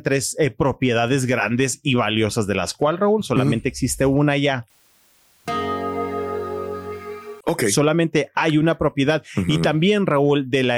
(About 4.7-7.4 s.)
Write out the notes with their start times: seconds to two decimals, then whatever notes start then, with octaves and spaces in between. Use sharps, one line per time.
5.48 F#2 A#3 G#4 D#6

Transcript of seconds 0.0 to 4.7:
tres eh, propiedades grandes y valiosas, de las cuales, Raúl, solamente existe una ya.